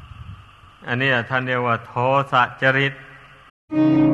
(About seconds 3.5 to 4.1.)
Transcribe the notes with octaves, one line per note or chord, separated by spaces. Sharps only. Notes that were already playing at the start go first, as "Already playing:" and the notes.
C#3 E3 A3 C#4 D#4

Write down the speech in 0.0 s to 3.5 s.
อันนี้ท่านเรียกว่า โทสะจริต